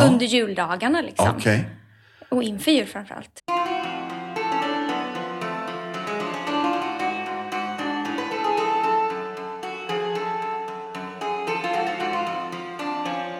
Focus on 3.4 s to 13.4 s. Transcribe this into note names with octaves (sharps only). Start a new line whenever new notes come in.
F4
A2
F#4
F2
F3
A2 A4
C#4
A2 D4
F#2 B3
F3
F2 A3
F3
F#2 F#3
G#3
F3 D4
C#4
A2 D4
F4
A2
F#4
G#2 F#4
G#2
G#2 F#4
G#2 D4
A2 C#4
B4
A2 A4
G#4
F#2 A4
F#2 A4
F#2
F#2
F#2 F#4
F3 G#4
F#2 A4
F#2
F#2
F#2
F#2 G#4
F3 A4
F4
G#2 F#4
F4
G#2 F#4
F4
F2
F3
F2 D4
F3 C#4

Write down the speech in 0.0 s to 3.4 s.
under juldagarna liksom. Okej. Och inför jul framförallt.